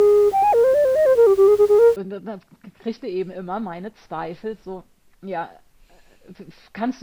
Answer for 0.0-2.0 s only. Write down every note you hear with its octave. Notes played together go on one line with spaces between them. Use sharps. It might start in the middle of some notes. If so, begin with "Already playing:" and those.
Already playing: G#4
G5
G#5
A#4
C5
D5
C5
D#5
C5
A#4
G4
G4
G#4
G#4
G#4
A#4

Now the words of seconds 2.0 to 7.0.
und dann kriegte eben immer meine Zweifel, so, ja, kannst